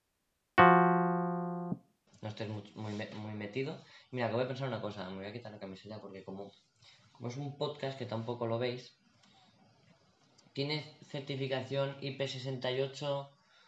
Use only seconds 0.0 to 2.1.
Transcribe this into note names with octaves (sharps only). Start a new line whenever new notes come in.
F3 F#4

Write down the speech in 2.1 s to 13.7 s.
no estés muy, muy, metido. Mira, que voy a pensar una cosa, me voy a quitar la camiseta porque como, como es un podcast que tampoco lo veis, tiene certificación IP68